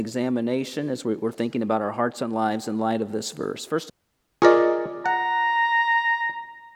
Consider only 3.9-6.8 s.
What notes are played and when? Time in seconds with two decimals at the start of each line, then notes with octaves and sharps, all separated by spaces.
4.42 F4 G#4 A#4 D5 D#5
5.06 F#5 A#5